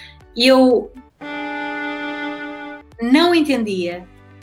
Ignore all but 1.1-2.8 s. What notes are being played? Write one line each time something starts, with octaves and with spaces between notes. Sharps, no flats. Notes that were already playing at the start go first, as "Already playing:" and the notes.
D4 G#4